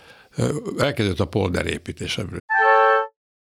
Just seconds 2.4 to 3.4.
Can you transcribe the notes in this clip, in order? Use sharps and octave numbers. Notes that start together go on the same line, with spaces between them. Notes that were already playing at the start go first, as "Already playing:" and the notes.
A4 C#5 G5 A5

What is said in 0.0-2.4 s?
elkezdett a polderépítés,